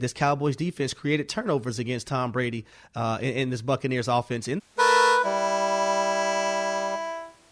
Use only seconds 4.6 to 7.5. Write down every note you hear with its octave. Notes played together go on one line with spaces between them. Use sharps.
A3 A#4 B4
G3 E4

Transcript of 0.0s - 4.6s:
this Cowboys defense created turnovers against Tom Brady uh, in, in, this Buccaneers offense in